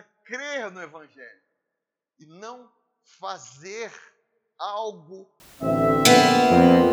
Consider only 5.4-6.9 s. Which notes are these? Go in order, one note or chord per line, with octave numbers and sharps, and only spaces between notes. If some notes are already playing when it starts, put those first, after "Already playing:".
A1 D3 C4 E5
A#1 A#3 B3
F2 C4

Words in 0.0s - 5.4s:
crer no Evangelho e não fazer algo